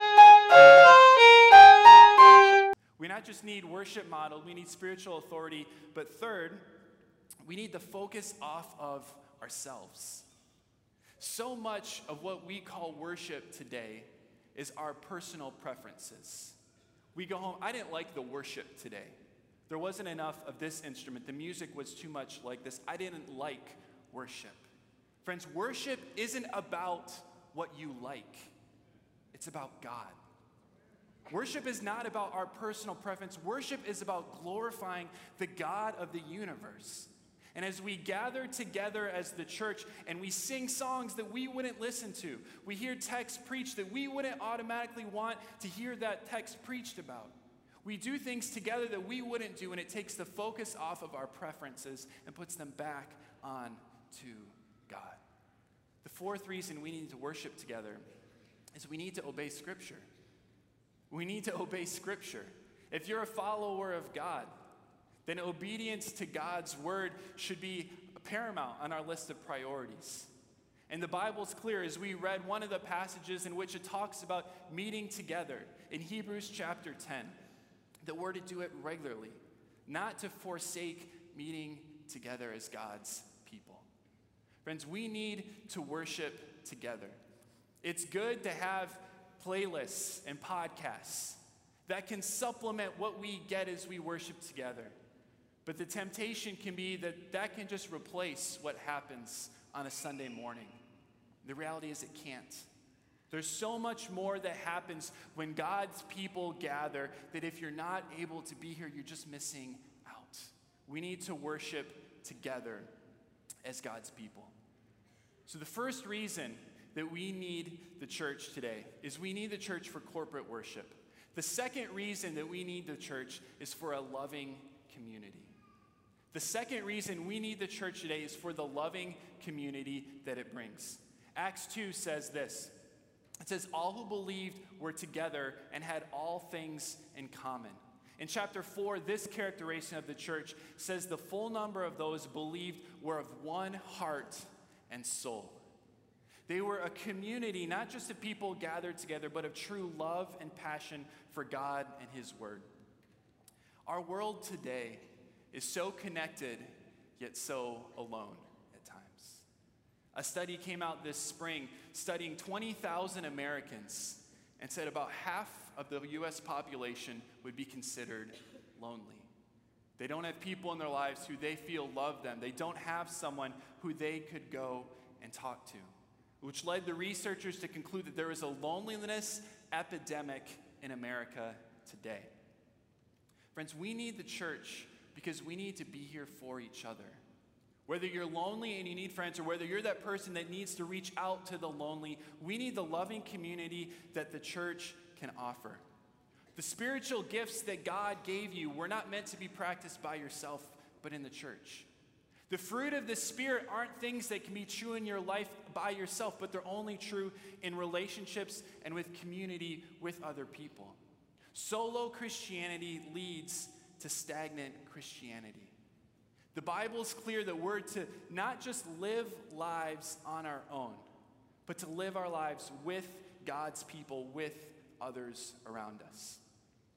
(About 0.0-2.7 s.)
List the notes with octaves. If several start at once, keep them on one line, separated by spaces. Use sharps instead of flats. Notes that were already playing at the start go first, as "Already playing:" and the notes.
Already playing: G#4
G#5
C#5 F5
C5
A#4
G#4 G5
A#5
G4 C6